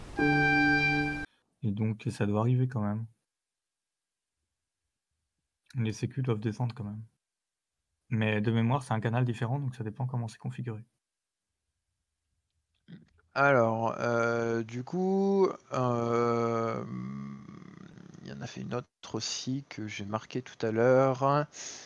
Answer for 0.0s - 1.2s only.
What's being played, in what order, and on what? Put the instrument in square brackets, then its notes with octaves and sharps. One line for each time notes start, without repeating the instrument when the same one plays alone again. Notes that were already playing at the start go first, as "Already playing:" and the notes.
[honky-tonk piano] D3 [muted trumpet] G5